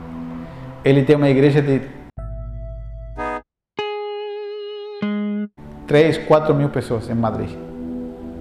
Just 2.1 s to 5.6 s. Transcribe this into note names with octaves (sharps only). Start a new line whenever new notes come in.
G#1 A#2 E5
B3 D#4 G#4
G#4
G#3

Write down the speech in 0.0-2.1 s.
Ele tem uma igreja de